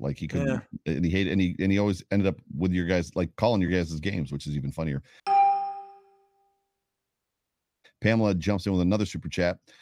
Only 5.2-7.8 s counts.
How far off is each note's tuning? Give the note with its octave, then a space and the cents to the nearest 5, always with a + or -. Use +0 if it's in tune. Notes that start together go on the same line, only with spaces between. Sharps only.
G4 +0 G5 +20